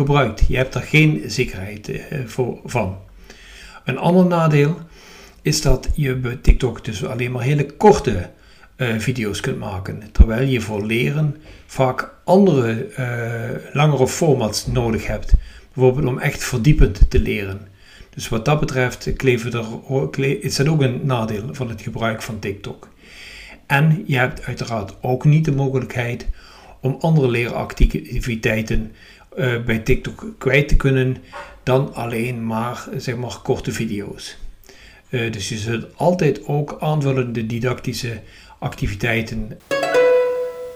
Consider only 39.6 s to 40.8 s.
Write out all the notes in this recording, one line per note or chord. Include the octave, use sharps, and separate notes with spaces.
C#5
E5
B4